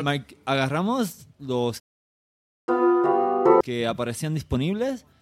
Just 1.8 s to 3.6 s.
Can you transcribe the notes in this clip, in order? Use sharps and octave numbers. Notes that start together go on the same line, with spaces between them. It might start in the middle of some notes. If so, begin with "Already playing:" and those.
B3 F4
G3 F#4 F5
F3 F#4 A4 B4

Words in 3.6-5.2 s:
que aparecían disponibles.